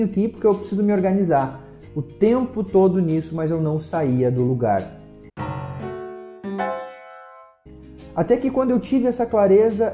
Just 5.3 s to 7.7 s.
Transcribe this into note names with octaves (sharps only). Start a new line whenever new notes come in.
F#1 B1 A#5
A3 F#4
G3
C5 E5 F#5 G#5 A6